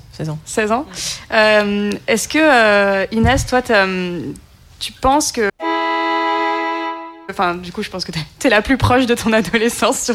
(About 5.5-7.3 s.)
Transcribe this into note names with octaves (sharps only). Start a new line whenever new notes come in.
E4 G#4